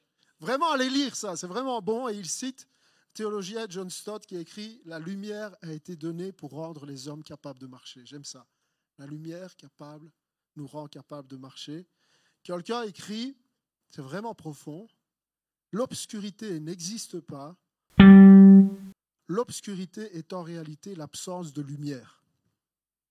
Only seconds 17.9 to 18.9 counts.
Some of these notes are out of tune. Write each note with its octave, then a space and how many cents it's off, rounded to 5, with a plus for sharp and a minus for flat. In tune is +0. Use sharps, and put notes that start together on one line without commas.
G3 -15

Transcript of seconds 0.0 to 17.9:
Vraiment, allez lire ça, c'est vraiment bon. Et il cite théologien John Stott qui écrit La lumière a été donnée pour rendre les hommes capables de marcher. J'aime ça. La lumière capable nous rend capables de marcher. Quelqu'un écrit, c'est vraiment profond, l'obscurité n'existe pas,